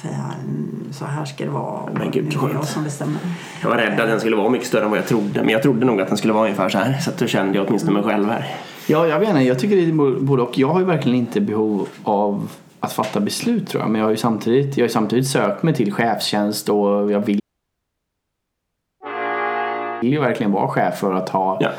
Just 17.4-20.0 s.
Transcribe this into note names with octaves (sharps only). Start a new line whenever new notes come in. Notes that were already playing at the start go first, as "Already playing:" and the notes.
A#2 A#3 D4 F#4 G#4